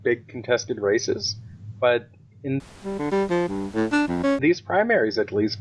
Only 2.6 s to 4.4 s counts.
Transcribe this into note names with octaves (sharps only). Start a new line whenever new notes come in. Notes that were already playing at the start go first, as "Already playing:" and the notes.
G3
D3
G3
F3
G2
A2
D4
F2
C#4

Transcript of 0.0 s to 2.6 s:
big contested races, but in